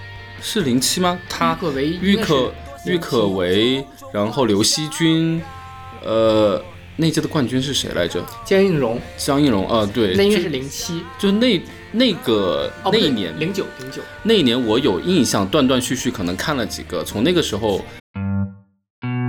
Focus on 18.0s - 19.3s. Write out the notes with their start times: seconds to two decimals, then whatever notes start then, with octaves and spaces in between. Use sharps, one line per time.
18.16 G2
19.03 B2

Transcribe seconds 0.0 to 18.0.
是零七吗？他郁可郁可唯，然后刘惜君，呃，那届的冠军是谁来着？江映蓉，江映蓉，啊，对，那应该是零七，就那那个、哦，那一年，零九零九，那一年我有印象，断断续续可能看了几个。从那个时候，